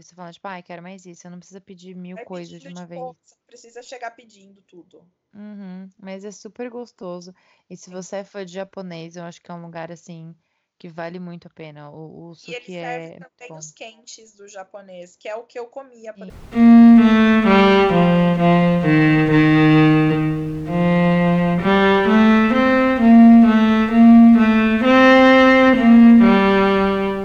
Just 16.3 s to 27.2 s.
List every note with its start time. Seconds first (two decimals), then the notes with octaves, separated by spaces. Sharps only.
16.54 A#3
17.00 A3
17.47 G3
17.93 F3
18.39 F3
18.85 D#3
19.31 D#3
20.70 F3
21.62 G3
22.08 A3
22.54 C4
23.00 A#3
23.46 A3
23.92 A#3
24.38 A3
24.84 C4
25.76 A#3
26.23 G3